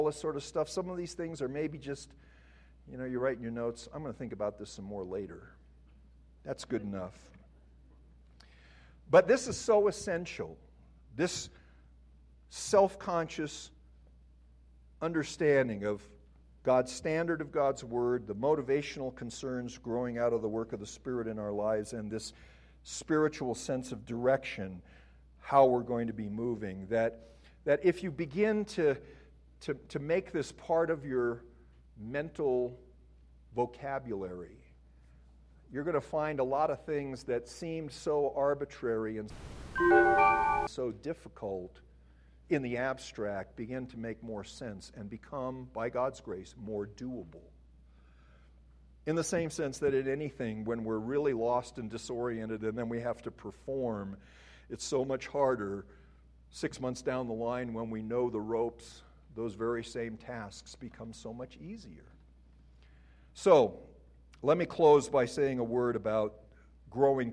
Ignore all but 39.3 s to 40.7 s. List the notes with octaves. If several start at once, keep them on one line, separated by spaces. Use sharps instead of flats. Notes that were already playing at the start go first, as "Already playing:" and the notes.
F4 C6 G6
G#4 D5 G5 F#6
A5 D6 D7
G#5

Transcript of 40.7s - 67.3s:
so difficult in the abstract begin to make more sense and become, by God's grace, more doable. In the same sense that in anything, when we're really lost and disoriented and then we have to perform, it's so much harder six months down the line when we know the ropes, those very same tasks become so much easier. So, let me close by saying a word about growing